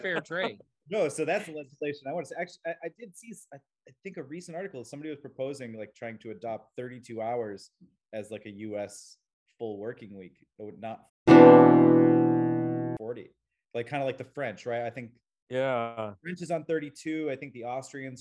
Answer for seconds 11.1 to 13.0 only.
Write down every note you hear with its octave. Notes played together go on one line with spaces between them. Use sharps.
B2 E3 C4 D4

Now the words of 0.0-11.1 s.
a fair trade. No, so that's the legislation. I want to say. Actually, I, I did see. I, I, think a recent article. Somebody was proposing like trying to adopt thirty-two hours as like a U.S. full working week, not